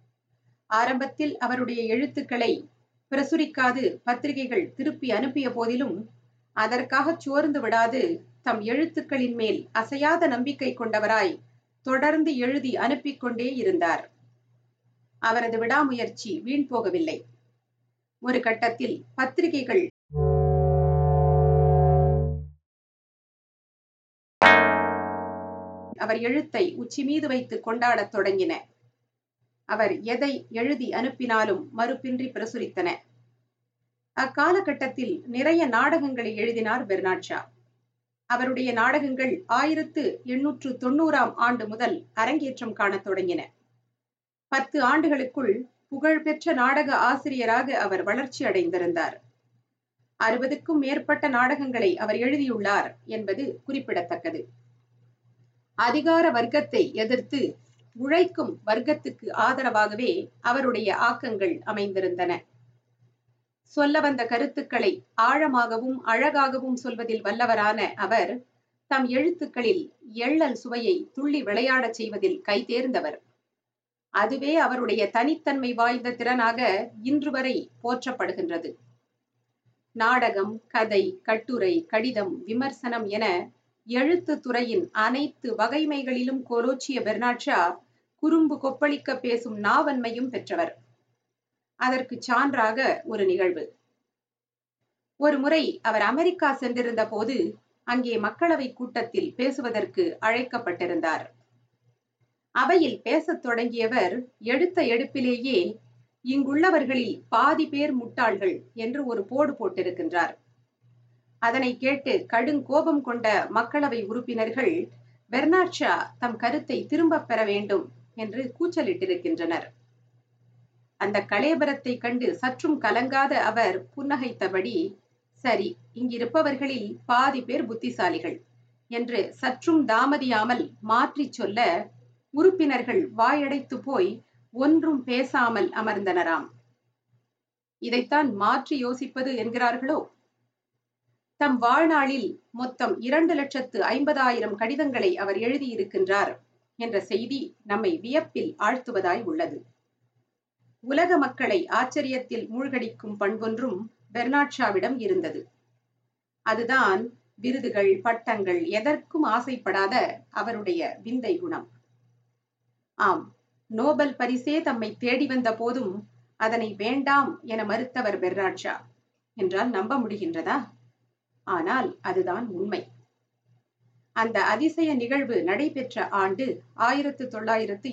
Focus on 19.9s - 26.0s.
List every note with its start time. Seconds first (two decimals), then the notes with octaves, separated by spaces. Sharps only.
20.12 D#2 D3
24.42 F#2 A3 A#3 D#4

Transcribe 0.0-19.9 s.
ஆரம்பத்தில் அவருடைய எழுத்துக்களை பிரசுரிக்காது பத்திரிகைகள் திருப்பி அனுப்பிய போதிலும் அதற்காக சோர்ந்து விடாது. தம் எழுத்துக்களின் மேல் அசையாத நம்பிக்கை கொண்டவராய் தொடர்ந்து எழுதி அனுப்பிக் கொண்டே இருந்தார். அவரது விடாமுயற்சி வீண் போகவில்லை. ஒரு கட்டத்தில் பத்திரிகைகள்